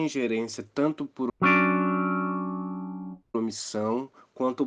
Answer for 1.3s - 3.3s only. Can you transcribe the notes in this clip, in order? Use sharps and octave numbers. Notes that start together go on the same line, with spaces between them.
F#3 C#4 D4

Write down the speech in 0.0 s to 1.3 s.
ingerência tanto por